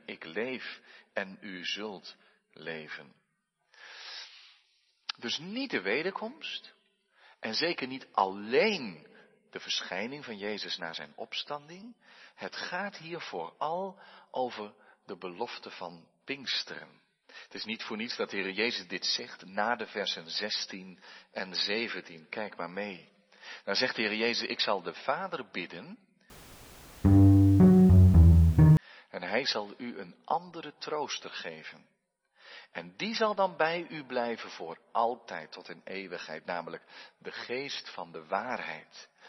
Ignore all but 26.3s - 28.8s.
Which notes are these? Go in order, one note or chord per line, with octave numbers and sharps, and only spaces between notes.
G2
F#3
F#2
E2
D#3